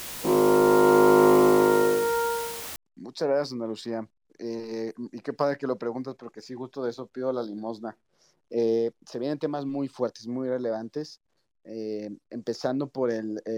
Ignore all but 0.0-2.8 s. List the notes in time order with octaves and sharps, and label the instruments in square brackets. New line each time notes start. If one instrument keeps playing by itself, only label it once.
[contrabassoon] G#1 [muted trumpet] A#4